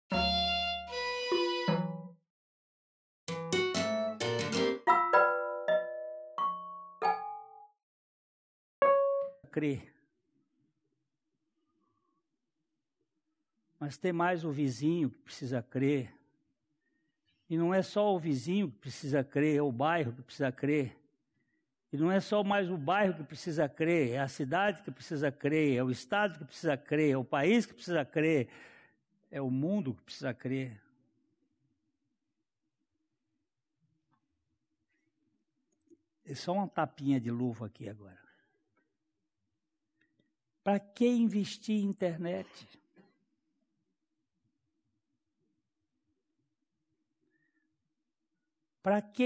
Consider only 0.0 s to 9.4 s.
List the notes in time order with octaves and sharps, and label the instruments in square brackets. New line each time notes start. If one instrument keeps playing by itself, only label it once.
[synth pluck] D2 F#3 [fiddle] F5
[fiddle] B4 B5
[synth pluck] F4
E3 F#3
[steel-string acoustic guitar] E3
F#4
G#2 C#3 A3 E5
A#2 F#4 A4 D5
D3 A3
A2 A#3 C4 D4 G4
[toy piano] F4 F5 B5 E6
B4 D5 G5 B5
D#5
C#6
A4 G5 G#5
[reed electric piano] C#5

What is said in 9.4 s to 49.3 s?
crer, mas tem mais o vizinho que precisa crer, e não é só o vizinho que precisa crer, é o bairro que precisa crer. E não é só mais o bairro que precisa crer, é a cidade que precisa crer, é o estado que precisa crer, é o país que precisa crer, é o mundo que precisa crer. É só uma tapinha de luva aqui agora. Para que investir em internet? Para que